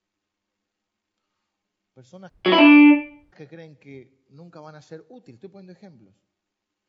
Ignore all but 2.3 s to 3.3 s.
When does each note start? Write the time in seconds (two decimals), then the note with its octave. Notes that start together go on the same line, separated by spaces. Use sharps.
2.46 F#3
2.52 E4
2.58 D4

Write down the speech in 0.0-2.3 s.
Personas